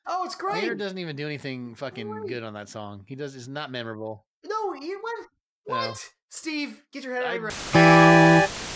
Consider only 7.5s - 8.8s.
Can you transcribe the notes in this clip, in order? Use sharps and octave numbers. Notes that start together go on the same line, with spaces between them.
E3 G4 D5 G#5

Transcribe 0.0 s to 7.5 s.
Oh, it's great. Maynard doesn't even do anything fucking good on that song. He does. It's not memorable. No, you, what? What? Steve, get your head out of your